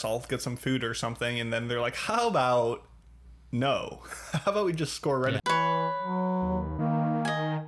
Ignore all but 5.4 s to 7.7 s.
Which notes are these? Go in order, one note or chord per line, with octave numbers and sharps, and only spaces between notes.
E3 B4 C#5
F#3
D#2
D#3 A#3
D#5 G#5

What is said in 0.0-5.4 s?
I'll get some food or something. And then they're like, how about no? How about we just score right Yeah.